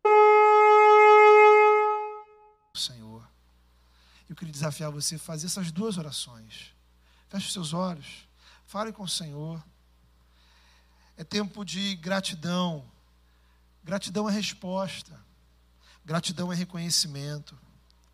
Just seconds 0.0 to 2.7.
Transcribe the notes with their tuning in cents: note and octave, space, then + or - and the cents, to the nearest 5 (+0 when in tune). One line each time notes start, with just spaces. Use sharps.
G#4 +35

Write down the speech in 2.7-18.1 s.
Senhor. Eu queria desafiar você a fazer essas duas orações. Feche os seus olhos, fale com o Senhor. É tempo de gratidão. Gratidão é resposta. Gratidão é reconhecimento.